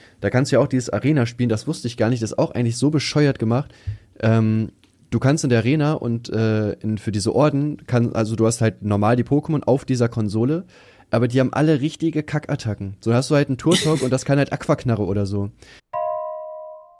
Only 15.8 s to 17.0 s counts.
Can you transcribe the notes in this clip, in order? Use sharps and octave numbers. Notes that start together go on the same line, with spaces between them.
D#5 F5 B5 C6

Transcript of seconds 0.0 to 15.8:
Da kannst du ja auch dieses Arena spielen, das wusste ich gar nicht, das ist auch eigentlich so bescheuert gemacht. Ähm, du kannst in der Arena und äh, in, für diese Orden, kann, also du hast halt normal die Pokémon auf dieser Konsole, aber die haben alle richtige Kackattacken. So hast du halt einen Turtok und das kann halt Aquaknarre oder so.